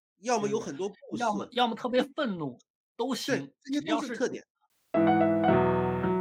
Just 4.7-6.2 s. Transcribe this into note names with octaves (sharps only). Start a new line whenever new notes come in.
G#2 E3 E5
F#5
E5
F#5
E2 B2 F#3 E5
F#3